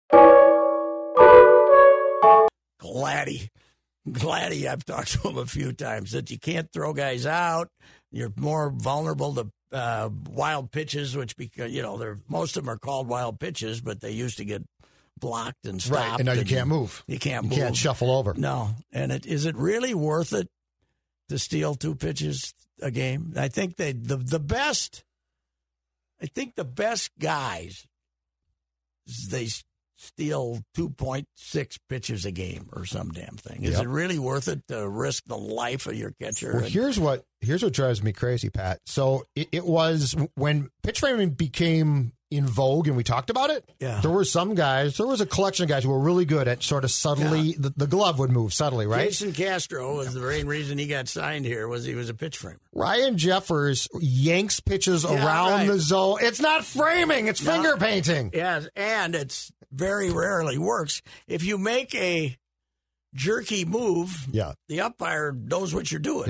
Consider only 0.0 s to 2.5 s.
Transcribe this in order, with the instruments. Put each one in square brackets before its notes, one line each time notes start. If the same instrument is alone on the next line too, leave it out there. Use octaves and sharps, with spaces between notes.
[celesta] E4 B4 D5 G#5 D6 [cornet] C#5
[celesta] F#4 A4 D5 A5 D6 [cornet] B4
[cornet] C#5
[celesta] A4 E5 G#5 C#6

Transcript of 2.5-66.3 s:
Gladdy. Gladdy, I've talked to him a few times that you can't throw guys out. You're more vulnerable to uh, wild pitches, which because you know they're most of them are called wild pitches, but they used to get blocked and stopped. Right. And now you can't move. You can't You move. can't shuffle over. No, and it is it really worth it to steal two pitches a game? I think they the the best. I think the best guys they steal two point six pitches a game or some damn thing. Is Yep. it really worth it to risk the life of your catcher? Well, And- here's what here's what drives me crazy, Pat. So it, it was when pitch framing became in vogue, and we talked about it. Yeah. there were some guys. There was a collection of guys who were really good at sort of subtly. The, the glove would move subtly, right? Jason Castro was the main reason he got signed here was he was a pitch framer. Ryan Jeffers yanks pitches Yeah, around right. the zone. It's not framing; it's No. finger painting. Yes, and it's very rarely works. If you make a jerky move, Yeah. the umpire knows what you're doing.